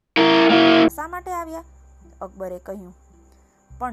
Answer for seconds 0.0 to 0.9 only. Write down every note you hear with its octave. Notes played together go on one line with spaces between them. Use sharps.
E4 A#4
A#3 E4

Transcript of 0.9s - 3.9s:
શા માટે આવ્યા? અકબરે કહ્યું. પણ